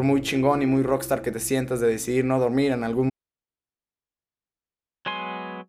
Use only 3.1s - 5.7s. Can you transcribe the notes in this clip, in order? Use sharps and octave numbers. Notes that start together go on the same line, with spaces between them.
F#3 G#3 B3 G#5 C6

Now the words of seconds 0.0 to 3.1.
muy chingón y muy rockstar que te sientas de decidir no dormir, en algún